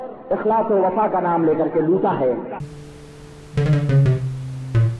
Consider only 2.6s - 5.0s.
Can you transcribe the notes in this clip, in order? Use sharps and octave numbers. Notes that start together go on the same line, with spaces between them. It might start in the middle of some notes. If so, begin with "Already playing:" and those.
Already playing: D3
D3
D#3
D3
C#3
C3
A#2